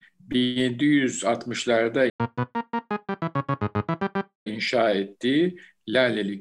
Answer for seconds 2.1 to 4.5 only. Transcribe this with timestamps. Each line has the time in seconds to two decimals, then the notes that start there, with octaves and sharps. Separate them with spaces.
2.20 A#2
2.38 B2
2.55 A#3
2.73 A#3
2.91 G#3
3.09 G3
3.22 E3
3.35 C#3
3.49 C#3
3.61 G#2
3.75 G#2
3.89 E3
4.01 G3
4.15 G3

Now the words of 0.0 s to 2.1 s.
1760'larda